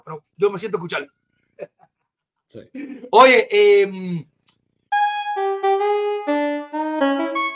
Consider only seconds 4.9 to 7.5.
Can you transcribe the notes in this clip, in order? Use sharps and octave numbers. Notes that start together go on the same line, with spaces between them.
G#5
G4
G4
G#4
D4
D#4
C#4
E4
C#6